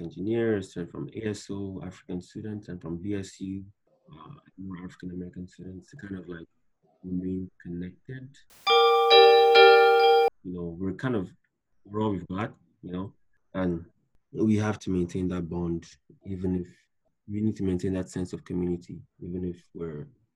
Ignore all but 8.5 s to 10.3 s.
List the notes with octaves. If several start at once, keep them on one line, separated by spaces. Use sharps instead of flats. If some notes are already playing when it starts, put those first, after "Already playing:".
A#4 G5 D6
G4 A#4 D5 G5
G4 A#4 D5 G5 F6
A#4 G5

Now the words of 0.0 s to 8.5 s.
engineers, students from ASO, African students, and from BSU, uh, more African American students to kind of like remain connected.